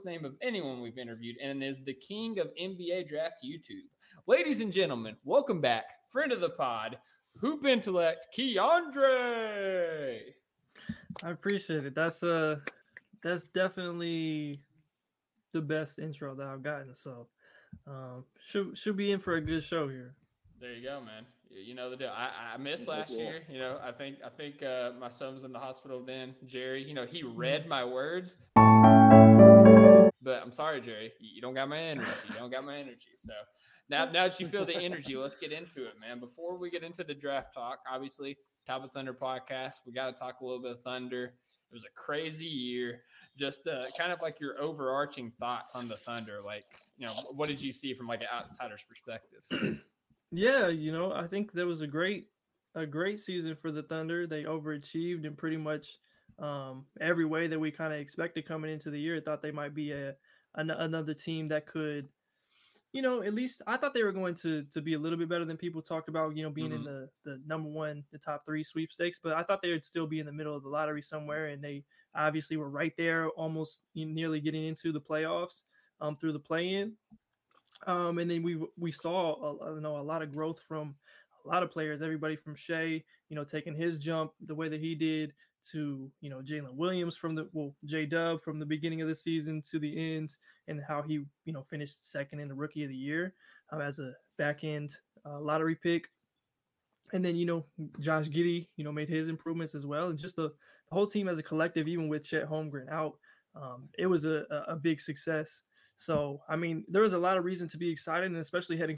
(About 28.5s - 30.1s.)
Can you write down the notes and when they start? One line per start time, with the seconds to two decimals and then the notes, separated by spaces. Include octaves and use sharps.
28.56 A2 A5 C#6
28.83 C#4 E5 G5
29.10 A2 C#5 E5
29.38 G3 D5
29.65 A3 C#5
29.77 C#5
29.84 D5
29.93 F#3